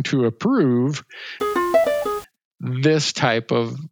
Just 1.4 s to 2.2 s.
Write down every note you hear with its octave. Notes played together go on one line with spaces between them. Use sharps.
G#4
F4
E5
D5
G#4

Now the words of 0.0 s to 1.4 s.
to approve